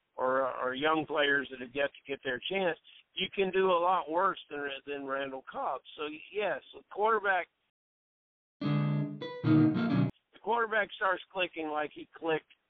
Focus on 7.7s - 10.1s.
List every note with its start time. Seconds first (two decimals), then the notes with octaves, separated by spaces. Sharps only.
8.61 D3 G#3 D4
9.22 B4
9.44 A#2 D3 D#3 A#3 B3 D#4
9.74 F3 A#3 A4 F5
9.90 D2 B2 F#3 C#4 D4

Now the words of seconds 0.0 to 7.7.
or, or young players that have yet to get their chance, you can do a lot worse than than Randall Cobb. So yes, the quarterback